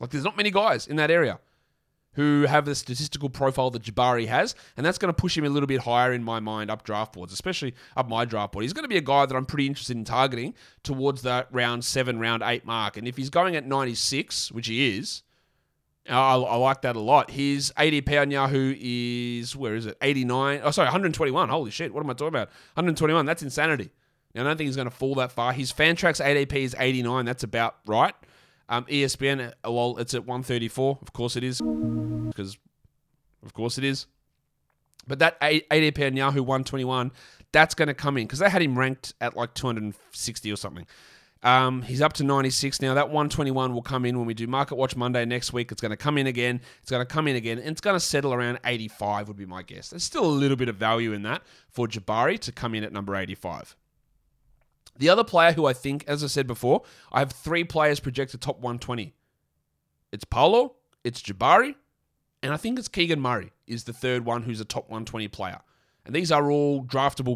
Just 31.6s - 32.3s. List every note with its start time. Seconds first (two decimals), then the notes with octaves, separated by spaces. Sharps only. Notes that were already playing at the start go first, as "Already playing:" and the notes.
Already playing: A#3 D#4
31.83 A#2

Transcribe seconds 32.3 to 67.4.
because of course it is. But that ADP on Yahoo 121, that's going to come in because they had him ranked at like 260 or something. Um, he's up to 96 now. That 121 will come in when we do Market Watch Monday next week. It's going to come in again. It's going to come in again, and it's going to settle around 85, would be my guess. There's still a little bit of value in that for Jabari to come in at number 85. The other player who I think, as I said before, I have three players projected top 120. It's Paolo, it's Jabari, and I think it's Keegan Murray is the third one who's a top 120 player. And these are all draftable